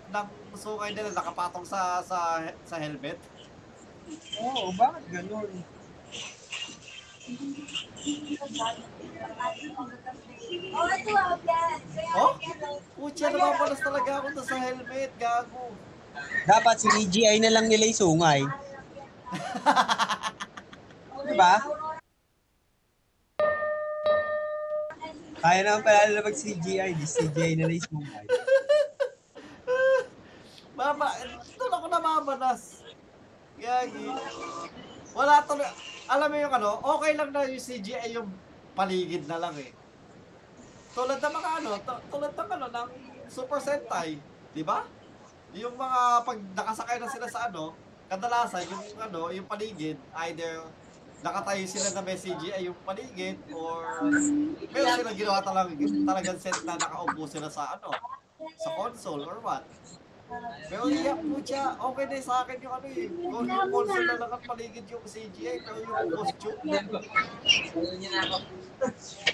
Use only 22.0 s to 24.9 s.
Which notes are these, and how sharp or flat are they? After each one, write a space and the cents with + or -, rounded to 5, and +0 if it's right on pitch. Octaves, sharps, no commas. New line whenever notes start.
D#5 -45
D#5 -45